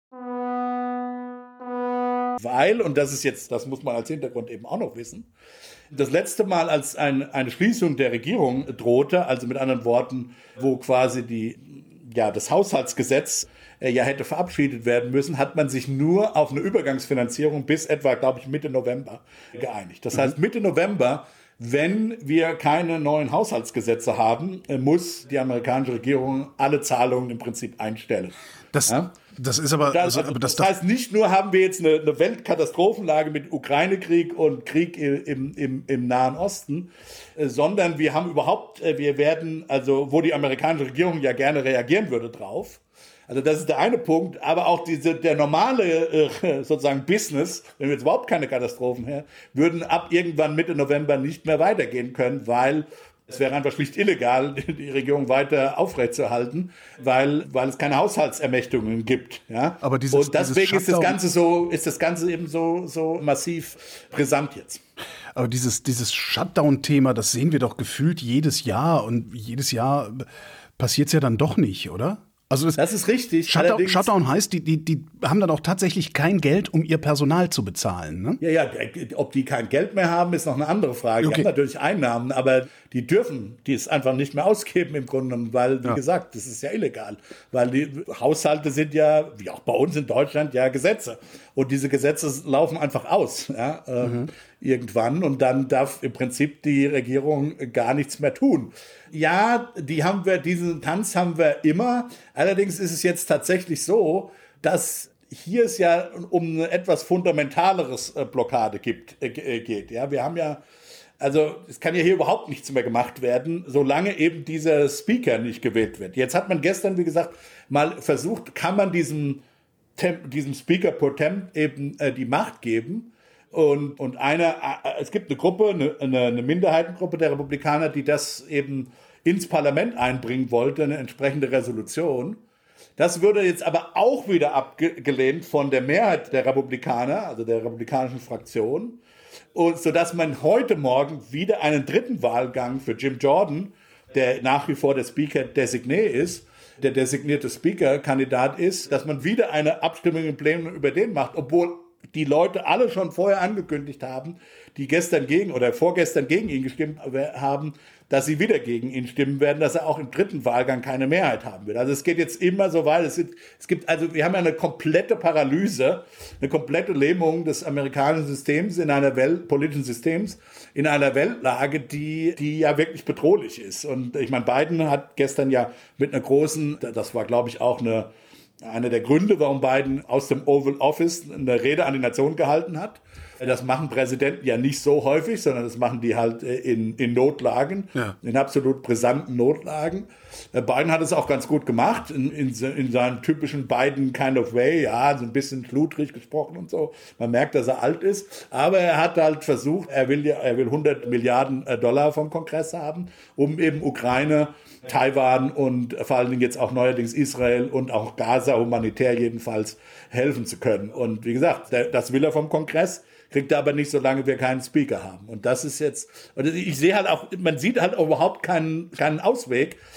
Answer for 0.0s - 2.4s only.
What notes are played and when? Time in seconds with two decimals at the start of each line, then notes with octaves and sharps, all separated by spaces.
0.14 B3
1.61 B3